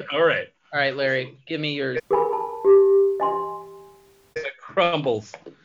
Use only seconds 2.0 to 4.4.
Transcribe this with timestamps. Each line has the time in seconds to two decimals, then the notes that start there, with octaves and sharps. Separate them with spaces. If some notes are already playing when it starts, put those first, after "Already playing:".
2.11 G#4 A#4 G#5 B5
2.33 A5
2.65 G4
3.20 D#5 G#5 C6